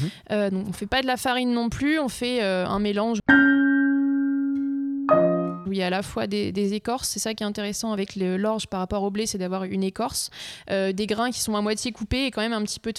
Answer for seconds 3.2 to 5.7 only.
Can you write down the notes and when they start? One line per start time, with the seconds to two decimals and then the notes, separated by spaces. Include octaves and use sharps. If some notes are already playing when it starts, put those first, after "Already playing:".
3.29 C#4 F6 G6 A#6
5.09 F3 D#5 D#6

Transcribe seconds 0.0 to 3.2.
Euh, donc on fait pas de la farine non plus, on fait euh, un mélange